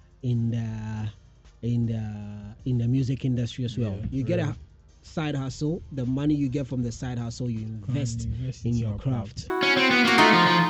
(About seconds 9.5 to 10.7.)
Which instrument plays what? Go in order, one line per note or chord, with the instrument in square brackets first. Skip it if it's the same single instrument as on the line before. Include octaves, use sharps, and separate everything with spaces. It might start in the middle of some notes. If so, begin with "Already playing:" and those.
Already playing: [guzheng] E4 F#4
[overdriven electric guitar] C#4
C4
B3
[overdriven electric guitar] A#3 [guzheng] F#4
[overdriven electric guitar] A3 [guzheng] D#4 F4
[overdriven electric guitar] F3
F3